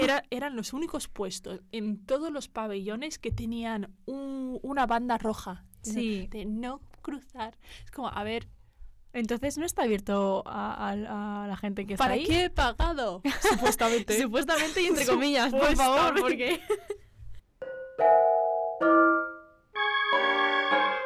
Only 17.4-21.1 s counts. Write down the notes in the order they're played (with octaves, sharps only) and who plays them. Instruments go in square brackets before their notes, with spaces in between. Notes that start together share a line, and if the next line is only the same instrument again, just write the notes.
[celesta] C5
A#4 C5 E5 F#5 G#5
E4 C5 D#5 D6 F6
[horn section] G#4 [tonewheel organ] C#6 G#6
[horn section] A#3 D4 G4 [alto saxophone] C#5 [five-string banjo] B5
[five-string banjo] G#4 A#4 C#5 [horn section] C5